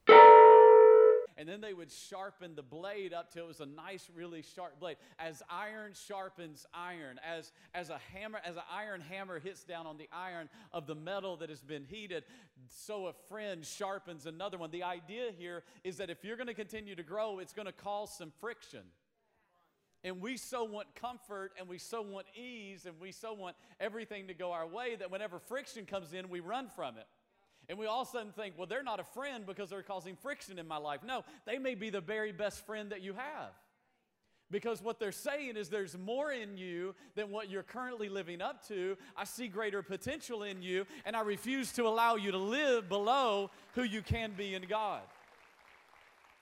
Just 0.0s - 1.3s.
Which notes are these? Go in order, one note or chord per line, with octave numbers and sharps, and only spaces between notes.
A4 B4 D5 F5 A#5